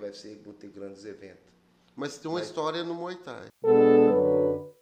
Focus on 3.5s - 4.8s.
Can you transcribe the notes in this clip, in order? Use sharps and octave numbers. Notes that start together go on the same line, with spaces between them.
B2 G#3 B3 D4 A4
F#2 D3 F#3 B4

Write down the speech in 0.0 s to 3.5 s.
UFC, lutei grandes eventos Mas tem uma Mas- história no Muay Thai.